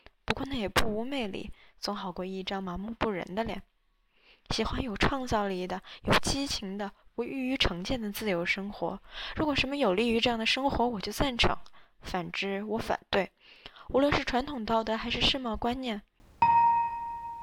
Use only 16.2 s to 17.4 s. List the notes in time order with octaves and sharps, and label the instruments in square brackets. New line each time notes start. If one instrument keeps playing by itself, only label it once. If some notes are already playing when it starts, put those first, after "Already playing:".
[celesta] A#5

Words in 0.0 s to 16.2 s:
不过那也不无魅力，总好过一张麻木不仁的脸。喜欢有创造力的、有激情的、不易于成见的自由生活。如果什么有利于这样的生活，我就赞成。反之，我反对。无论是传统道德还是世贸观念，